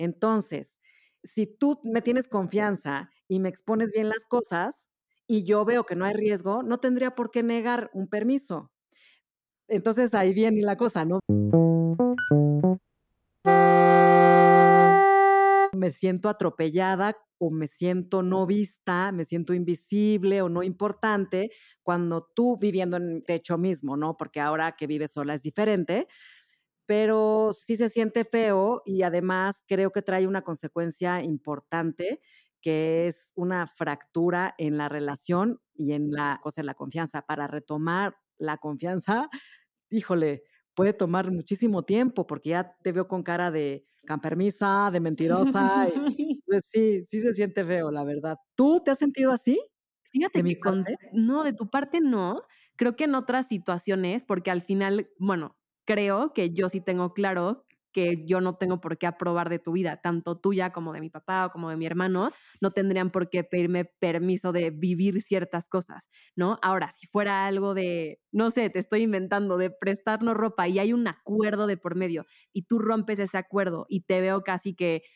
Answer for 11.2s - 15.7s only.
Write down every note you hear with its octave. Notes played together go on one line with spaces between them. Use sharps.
G#2
E3
B3
F#6
D3
F#3
F3 G4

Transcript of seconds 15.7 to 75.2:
Me siento atropellada o me siento no vista, me siento invisible o no importante cuando tú viviendo en el techo mismo, ¿no? Porque ahora que vives sola es diferente, pero sí se siente feo y además creo que trae una consecuencia importante que es una fractura en la relación y en la cosa de la confianza. Para retomar la confianza, híjole, puede tomar muchísimo tiempo porque ya te veo con cara de campermisa, de mentirosa. Y, pues sí, sí se siente feo, la verdad. ¿Tú te has sentido así? Fíjate que con, no, de tu parte no. Creo que en otras situaciones, porque al final, bueno, creo que yo sí tengo claro que yo no tengo por qué aprobar de tu vida, tanto tuya como de mi papá o como de mi hermano, no tendrían por qué pedirme permiso de vivir ciertas cosas, ¿no? Ahora, si fuera algo de, no sé, te estoy inventando, de prestarnos ropa y hay un acuerdo de por medio y tú rompes ese acuerdo y te veo casi que